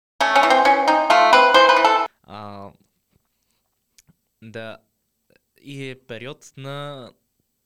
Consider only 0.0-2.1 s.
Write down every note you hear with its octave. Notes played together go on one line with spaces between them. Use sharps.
A3 C#4
C#4
E3
C4
E3 C#4
C4 D#4
A3 F4
C4 B4
E3 C5
B4
E3
A4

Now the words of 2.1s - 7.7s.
А, да, и е период на